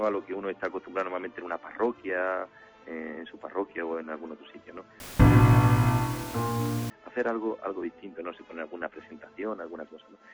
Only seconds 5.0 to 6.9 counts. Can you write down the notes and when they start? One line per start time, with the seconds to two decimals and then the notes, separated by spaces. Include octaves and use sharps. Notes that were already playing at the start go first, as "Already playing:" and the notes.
5.19 A1 B2 D4
6.34 A#2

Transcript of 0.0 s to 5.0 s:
a lo que uno está acostumbrado normalmente en una parroquia eh, en su parroquia o en algún otro sitio no